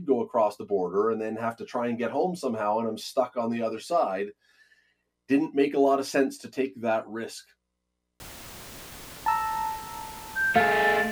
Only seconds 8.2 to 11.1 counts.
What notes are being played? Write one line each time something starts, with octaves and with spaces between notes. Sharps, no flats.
A5 A#5 E6
G6
A3 G#4 F5 A6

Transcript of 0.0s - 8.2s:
go across the border and then have to try and get home somehow and I'm stuck on the other side. Didn't make a lot of sense to take that risk.